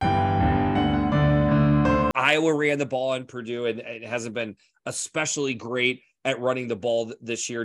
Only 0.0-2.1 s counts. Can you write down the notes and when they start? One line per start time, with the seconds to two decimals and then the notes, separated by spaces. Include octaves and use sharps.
0.01 G1 G2 E3 G5
0.38 G1 G2 E3
0.75 D2 D3 F#5
0.94 F#5
1.12 D2 D3 D5
1.48 D2 D3
1.85 D2 D3 C5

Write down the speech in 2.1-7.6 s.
Iowa ran the ball in Purdue and it hasn't been especially great at running the ball this year.